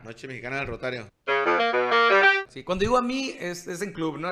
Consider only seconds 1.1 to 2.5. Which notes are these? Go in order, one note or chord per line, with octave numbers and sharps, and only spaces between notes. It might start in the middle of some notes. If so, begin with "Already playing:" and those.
C#3
F2
A#3
B2
A#3
G3
G4